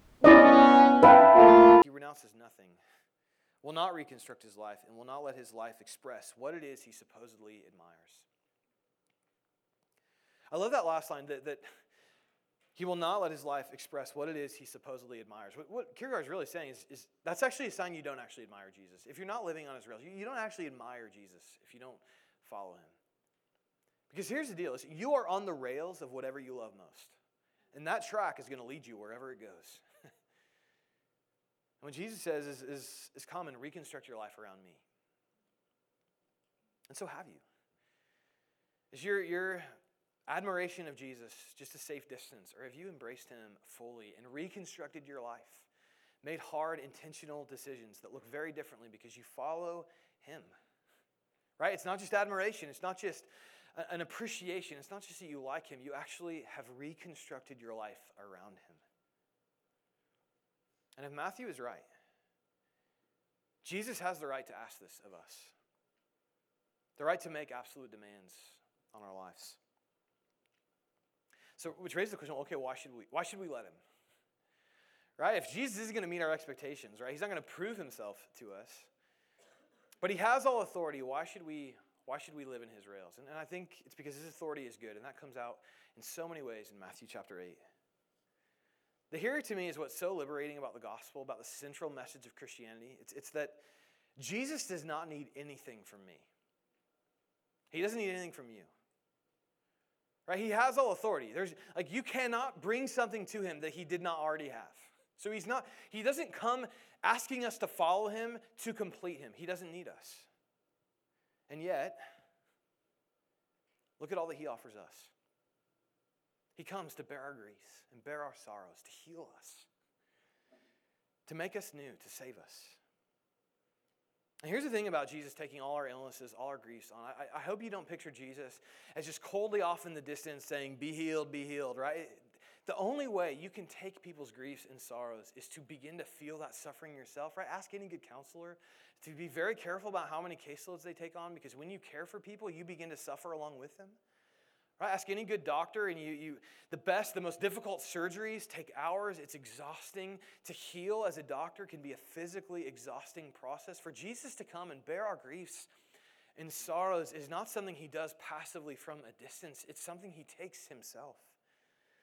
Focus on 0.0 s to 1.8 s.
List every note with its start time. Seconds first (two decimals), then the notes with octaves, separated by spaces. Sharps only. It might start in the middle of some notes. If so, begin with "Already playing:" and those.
0.24 B3 C#4 E4 D5 D#5
1.03 E4 B4 F5 G5 A5
1.35 A3 A#3 F4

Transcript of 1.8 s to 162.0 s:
he renounces nothing, will not reconstruct his life, and will not let his life express what it is he supposedly admires. I love that last line that, that he will not let his life express what it is he supposedly admires. What, what Kierkegaard is really saying is, is, that's actually a sign you don't actually admire Jesus. If you're not living on his rails, you, you don't actually admire Jesus if you don't follow him. Because here's the deal is you are on the rails of whatever you love most. And that track is going to lead you wherever it goes. and what Jesus says is, is, is come and reconstruct your life around me. And so have you. Is your, your admiration of Jesus just a safe distance, or have you embraced him fully and reconstructed your life? Made hard, intentional decisions that look very differently because you follow him. Right? It's not just admiration, it's not just an appreciation. It's not just that you like him, you actually have reconstructed your life around him. And if Matthew is right, Jesus has the right to ask this of us the right to make absolute demands on our lives. So, which raises the question okay, why should we, why should we let him? Right? If Jesus isn't going to meet our expectations, right? He's not going to prove himself to us. But he has all authority. Why should we why should we live in his rails? And, and I think it's because his authority is good, and that comes out in so many ways in Matthew chapter 8. The here to me is what's so liberating about the gospel, about the central message of Christianity. It's, it's that Jesus does not need anything from me. He doesn't need anything from you. Right? He has all authority. There's like you cannot bring something to him that he did not already have. So he's not he doesn't come asking us to follow him to complete him. He doesn't need us. And yet, look at all that He offers us. He comes to bear our griefs and bear our sorrows, to heal us, to make us new, to save us. And here's the thing about Jesus taking all our illnesses, all our griefs on. I, I hope you don't picture Jesus as just coldly off in the distance saying, Be healed, be healed, right? The only way you can take people's griefs and sorrows is to begin to feel that suffering yourself, right? Ask any good counselor to be very careful about how many caseloads they take on because when you care for people, you begin to suffer along with them. Right? Ask any good doctor, and you, you the best, the most difficult surgeries take hours. It's exhausting. To heal as a doctor can be a physically exhausting process. For Jesus to come and bear our griefs and sorrows is not something he does passively from a distance, it's something he takes himself.